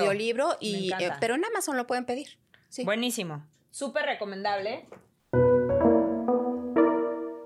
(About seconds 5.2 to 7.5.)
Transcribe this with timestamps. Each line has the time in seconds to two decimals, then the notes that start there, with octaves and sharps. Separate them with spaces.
5.33 B2 B4
5.69 C#5
5.81 A#3 E4 D5
6.28 B3
6.76 E4 A#4 D5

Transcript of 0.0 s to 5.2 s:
audiolibro, Me y, eh, pero en Amazon lo pueden pedir. Sí. Buenísimo. Súper recomendable.